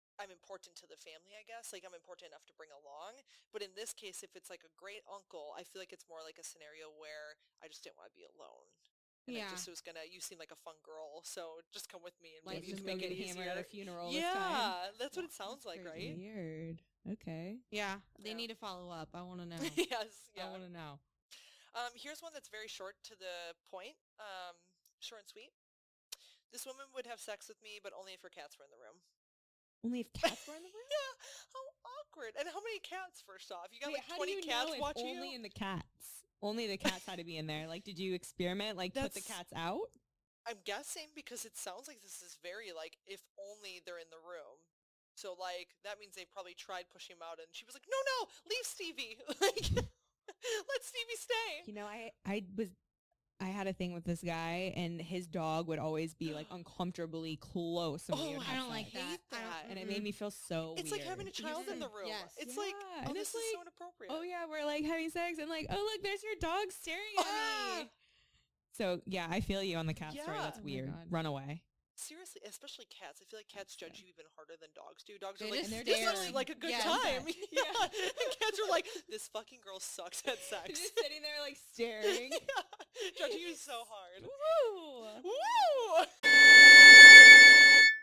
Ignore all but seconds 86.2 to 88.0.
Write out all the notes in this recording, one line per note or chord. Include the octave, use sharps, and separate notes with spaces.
A6 C#7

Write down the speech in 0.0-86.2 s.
I'm important to the family, I guess. Like I'm important enough to bring along. But in this case, if it's like a great uncle, I feel like it's more like a scenario where I just didn't want to be alone. And I Yeah. just was gonna. You seem like a fun girl, so just come with me and Like maybe you can make it get hammered at a funeral. this time. Yeah, that's what Wow, it sounds like, right? Weird. Okay. Yeah, they Yeah. need to follow up. I want to know. yes. I want to know. Um, here's one that's very short to the point. Um, short and sweet. This woman would have sex with me, but only if her cats were in the room. Only if cats were in the room. Yeah, how awkward. And how many cats, first off? You got Wait, like how 20 do you cats know if watching only you? in the cats? Only the cats had to be in there. Like, did you experiment? Like, put the That's- cats out? I'm guessing because it sounds like this is very like, if only they're in the room. So like, that means they probably tried pushing him out and she was like, no, no, leave Stevie. like, let Stevie stay. You know, I I was I had a thing with this guy, and his dog would always be like uncomfortably close. When we Oh, I have don't like sex. that. I don't- and it made me feel so. It's like having a weird. child in the room. Yes. It's Yeah, like, oh, and this it's is so like, inappropriate. Oh yeah, we're like having sex, and like, oh look, there's your dog staring at Ah! me. So yeah, I feel you on the cat story. Yeah. That's Oh my weird. God. Run away. Seriously, especially cats. I feel like cats That's judge you even harder than dogs do. Dogs They are like, just this stare. looks like a good Yeah. time. Yeah. yeah. And cats are like, this fucking girl sucks at sex. Just sitting there like staring. yeah. Judging you so hard. Woo! Woo!